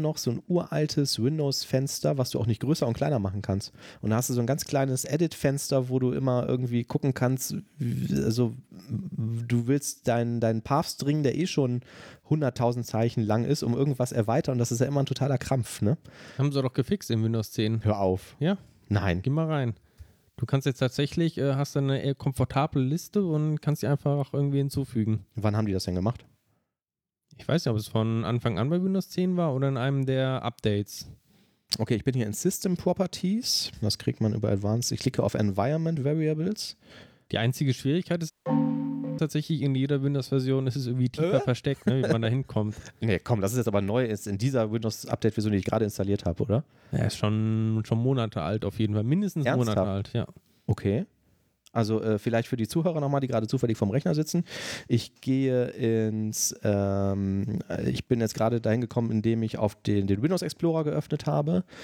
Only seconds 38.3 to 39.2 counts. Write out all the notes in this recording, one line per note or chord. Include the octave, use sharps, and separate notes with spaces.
D#3 A#3 C#4 C5
D#3